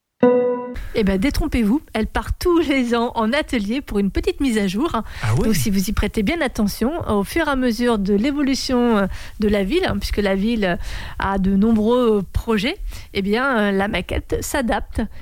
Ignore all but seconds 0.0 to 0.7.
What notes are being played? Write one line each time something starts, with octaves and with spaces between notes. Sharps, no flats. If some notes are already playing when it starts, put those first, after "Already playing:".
B3